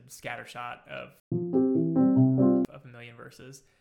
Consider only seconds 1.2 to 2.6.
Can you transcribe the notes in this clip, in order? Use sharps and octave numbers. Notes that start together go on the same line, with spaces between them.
F3
C4 G4
E3
G3 C4
C3
G3 C4 F4